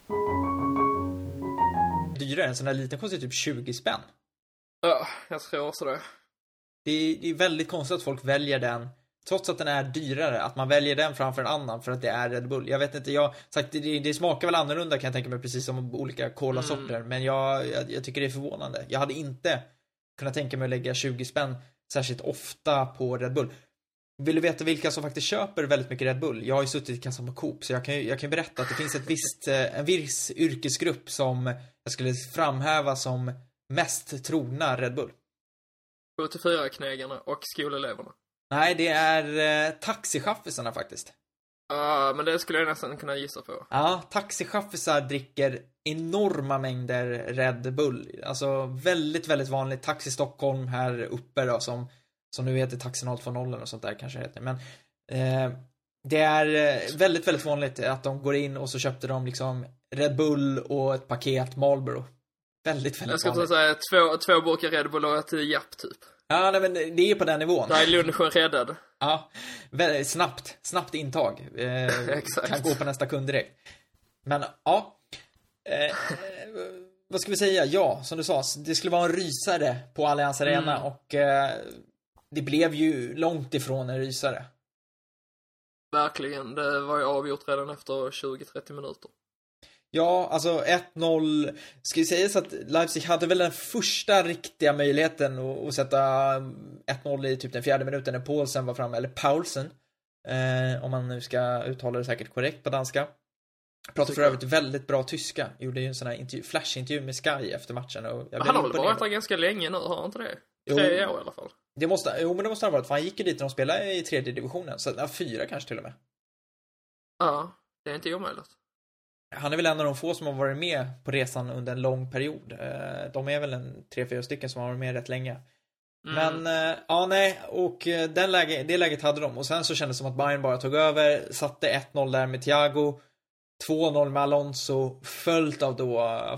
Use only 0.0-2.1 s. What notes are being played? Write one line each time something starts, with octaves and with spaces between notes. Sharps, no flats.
G#3 B5
F#2 B5
F#2 C#6
C#3 C#6
G#3 C#6
F#2
F#2
C#3
F#3 B5
F2 A#5
F2 G#5
D#3 A#5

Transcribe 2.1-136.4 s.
dyrare. En sån där liten kostar typ 20 spänn. Ja, jag tror också det. Det är, det är väldigt konstigt att folk väljer den, trots att den är dyrare, att man väljer den framför en annan för att det är Red Bull. Jag vet inte, jag, sagt, det, det smakar väl annorlunda kan jag tänka mig, precis som olika colasorter, men jag, jag, jag tycker det är förvånande. Jag hade inte kunnat tänka mig att lägga 20 spänn särskilt ofta på Red Bull. Vill du veta vilka som faktiskt köper väldigt mycket Red Bull? Jag har ju suttit i kassan på Coop, så jag kan ju jag kan berätta att det finns ett visst, eh, en viss yrkesgrupp som jag skulle framhäva som mest trogna Red Bull. 74-knägarna och skoleleverna. Nej, det är eh, taxichaffisarna faktiskt. Ja, men det skulle jag nästan kunna gissa på. Ja, taxichaffisar dricker enorma mängder Red Bull. Alltså väldigt, väldigt vanligt. Taxi Stockholm här uppe då som, som nu heter Taxi 020 och sånt där kanske heter. Men eh, det är eh, väldigt, väldigt vanligt att de går in och så köpte de liksom Red Bull och ett paket Marlboro. Väldigt, Jag väldigt ska vanligt. säga två, två burkar Red Bull och ett Japp typ. Ja, nej, men det är på den nivån. Där är lunchen räddad. Ja, väldigt snabbt, snabbt intag. Eh, Exakt. Kan gå på nästa kund direkt. Men ja. Eh, vad ska vi säga? Ja, som du sa, det skulle vara en rysare på Allianz Arena Mm. och eh, det blev ju långt ifrån en rysare. Verkligen. Det var ju avgjort redan efter 20-30 minuter. Ja, alltså 1-0. Ska vi säga så att Leipzig hade väl den första riktiga möjligheten att, att sätta 1-0 i typ den fjärde minuten när Paulsen var framme, eller Paulsen. Eh, om man nu ska uttala det säkert korrekt på danska. Pratar för övrigt väldigt bra tyska. Gjorde ju en sån här intervju, flashintervju med Sky efter matchen och jag Han har väl varit där ganska länge nu, har han inte det? Tre år i alla fall. Det måste, jo men det måste han ha varit, för han gick ju dit när de spelade i tredje divisionen. Så, ja, fyra kanske till och med. Ja, det är inte omöjligt. Han är väl en av de få som har varit med på resan under en lång period. Eh, De är väl en tre, fyra stycken som har varit med rätt länge. Mm. Men, eh, ja nej, och eh, den läge, det läget hade de. Och sen så kändes det som att Bayern bara tog över, satte 1-0 där med Thiago. 2-0 med Alonso, följt av då